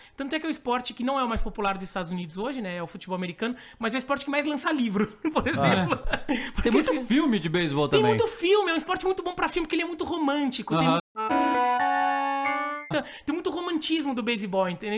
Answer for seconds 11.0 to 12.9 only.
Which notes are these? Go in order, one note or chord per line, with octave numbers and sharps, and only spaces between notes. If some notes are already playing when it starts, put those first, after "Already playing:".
A3 E6
B3 C#4 D#4 E4 F#5
B4 B5
C#4 A5 A6 A#6
D4 C7 C#7